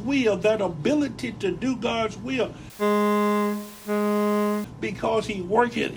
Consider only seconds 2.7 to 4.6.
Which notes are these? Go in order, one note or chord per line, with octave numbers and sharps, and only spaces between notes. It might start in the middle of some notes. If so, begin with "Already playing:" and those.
G#3
G#3